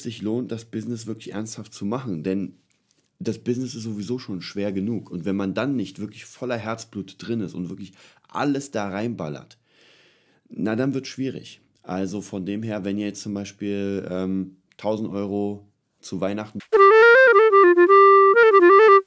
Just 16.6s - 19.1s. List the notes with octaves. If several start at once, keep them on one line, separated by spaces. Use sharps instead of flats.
A4
G4
A4
A#4
C5
A#4
G4
A4
G4
F4
F4
G4
A#4
A4
G4
F4
G4
A4
G4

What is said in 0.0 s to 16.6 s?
sich lohnt, das Business wirklich ernsthaft zu machen. Denn das Business ist sowieso schon schwer genug. Und wenn man dann nicht wirklich voller Herzblut drin ist und wirklich alles da reinballert, na, dann wird schwierig. Also von dem her, wenn ihr jetzt zum Beispiel ähm, 1000 Euro zu Weihnachten